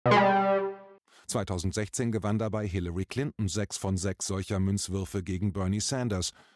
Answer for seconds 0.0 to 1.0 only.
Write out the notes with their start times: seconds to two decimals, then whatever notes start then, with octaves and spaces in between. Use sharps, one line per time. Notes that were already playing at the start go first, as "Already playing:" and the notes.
0.06 B2
0.11 G#3
0.17 G3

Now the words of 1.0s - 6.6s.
2016 gewann dabei Hillary Clinton sechs von sechs solcher Münzwürfe gegen Bernie Sanders,